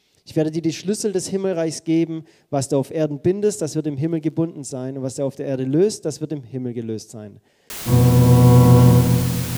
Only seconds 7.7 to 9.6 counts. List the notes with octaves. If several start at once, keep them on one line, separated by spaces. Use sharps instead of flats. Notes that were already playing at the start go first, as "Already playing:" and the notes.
F1 B2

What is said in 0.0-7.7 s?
Ich werde dir die Schlüssel des Himmelreichs geben, was du auf Erden bindest, das wird im Himmel gebunden sein, und was du auf der Erde löst, das wird im Himmel gelöst sein.